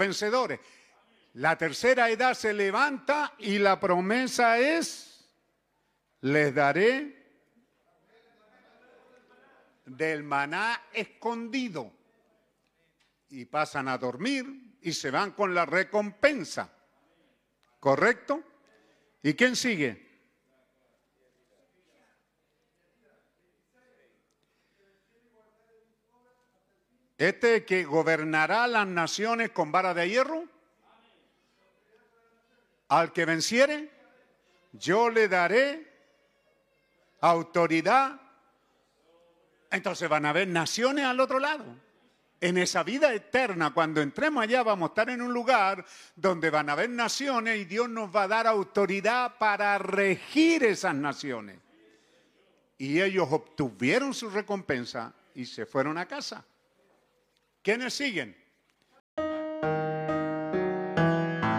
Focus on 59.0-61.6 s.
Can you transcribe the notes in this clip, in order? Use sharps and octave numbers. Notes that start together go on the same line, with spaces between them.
D#4
D#3
D#4
F#3
E3
A2